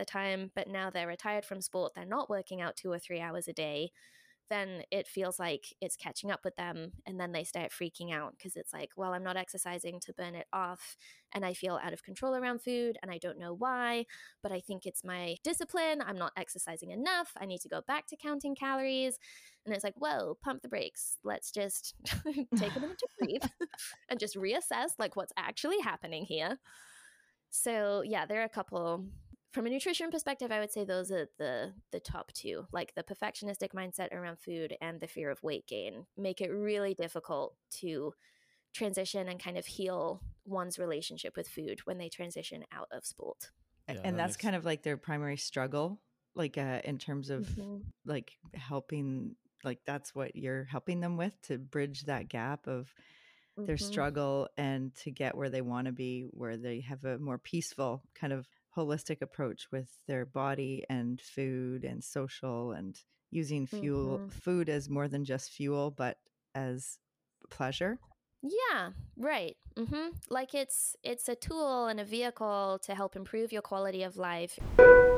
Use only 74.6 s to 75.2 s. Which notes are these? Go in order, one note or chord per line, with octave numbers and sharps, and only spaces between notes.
B4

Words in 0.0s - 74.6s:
time but now they're retired from sport they're not working out two or three hours a day then it feels like it's catching up with them and then they start freaking out because it's like well i'm not exercising to burn it off and i feel out of control around food and i don't know why but i think it's my discipline i'm not exercising enough i need to go back to counting calories and it's like, whoa, pump the brakes. Let's just take a minute to breathe and just reassess like what's actually happening here. So yeah, there are a couple from a nutrition perspective, I would say those are the the top two. Like the perfectionistic mindset around food and the fear of weight gain make it really difficult to transition and kind of heal one's relationship with food when they transition out of sport. Yeah, and that that's makes- kind of like their primary struggle, like uh, in terms of Mhm. like helping, like that's what you're helping them with to bridge that gap of their Mhm. struggle and to get where they want to be, where they have a more peaceful kind of holistic approach with their body and food and social and using fuel Mhm. food as more than just fuel, but as pleasure. Yeah, right. mm-hmm. Like it's it's a tool and a vehicle to help improve your quality of life